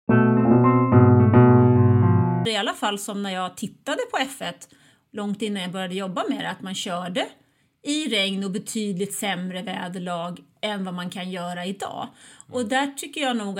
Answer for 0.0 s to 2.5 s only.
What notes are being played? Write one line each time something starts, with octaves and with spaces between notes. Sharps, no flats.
B2 A3
C4
A#2
B2
C4
G#2 B2
A3
B2
G#2
G#2
F3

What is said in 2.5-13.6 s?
det i alla fall som när jag tittade på F1 långt innan jag började jobba med det, att man körde i regn och betydligt sämre väderlag än vad man kan göra idag. Och där tycker jag nog